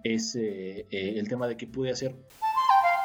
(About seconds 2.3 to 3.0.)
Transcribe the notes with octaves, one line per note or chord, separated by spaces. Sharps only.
A5
C6
G5
F5